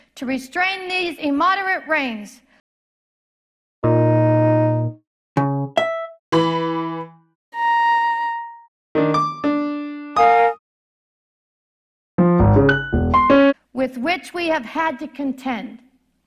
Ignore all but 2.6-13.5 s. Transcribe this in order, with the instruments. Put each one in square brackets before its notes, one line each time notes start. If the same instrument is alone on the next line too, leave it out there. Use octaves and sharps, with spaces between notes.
[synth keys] A#2 [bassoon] D#4
[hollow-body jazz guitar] C#3
E5
[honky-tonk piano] E3 B5
[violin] A#5
[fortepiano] D#3 D4
D6
D4
[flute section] A#4 F5 G#5 [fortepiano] D#6
[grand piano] F3
G#1
C#3
F#6
E1
C6
C#4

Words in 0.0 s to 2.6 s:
to restrain these immoderate rains